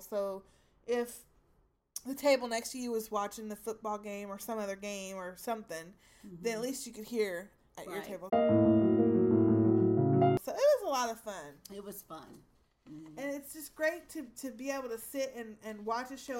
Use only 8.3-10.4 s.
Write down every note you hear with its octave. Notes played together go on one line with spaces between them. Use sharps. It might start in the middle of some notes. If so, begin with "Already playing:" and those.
A#3 D#5 F5
A2
A2
F#3
A#3
F#3
A2
A2
F#3
F#3
C#3
F#3
F5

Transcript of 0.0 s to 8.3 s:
So if the table next to you was watching the football game or some other game or something, then at least you could hear at your table.